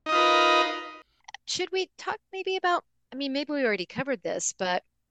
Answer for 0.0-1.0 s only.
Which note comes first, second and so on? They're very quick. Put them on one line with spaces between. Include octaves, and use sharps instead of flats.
D#4 D#5 F4 B4 A#4